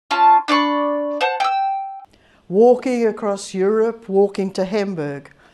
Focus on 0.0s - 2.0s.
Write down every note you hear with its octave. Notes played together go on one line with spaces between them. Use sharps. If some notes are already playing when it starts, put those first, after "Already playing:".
C#4 F4 A5
D4 D5 B5 C#6
C5 F#5 A5
G5 E6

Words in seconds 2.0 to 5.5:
Walking across Europe, walking to Hamburg,